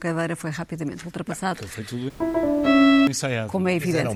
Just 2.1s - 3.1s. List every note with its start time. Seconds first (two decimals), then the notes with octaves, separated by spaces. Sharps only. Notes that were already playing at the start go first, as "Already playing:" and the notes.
2.20 E4
2.34 E4
2.43 D4
2.65 C#4 E5